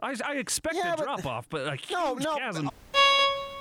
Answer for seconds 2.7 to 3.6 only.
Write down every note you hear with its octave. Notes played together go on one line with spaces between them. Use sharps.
C#5